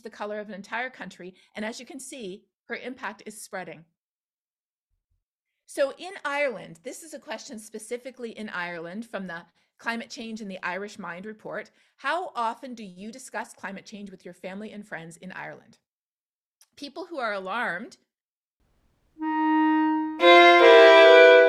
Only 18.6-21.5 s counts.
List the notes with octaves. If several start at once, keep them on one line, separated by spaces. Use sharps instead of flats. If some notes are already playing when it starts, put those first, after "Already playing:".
D#4
F4 C5
E4 G4 A#4
B4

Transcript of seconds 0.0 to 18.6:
the color of an entire country. And as you can see, her impact is spreading. So in Ireland, this is a question specifically in Ireland from the Climate Change in the Irish Mind report. How often do you discuss climate change with your family and friends in Ireland? People who are alarmed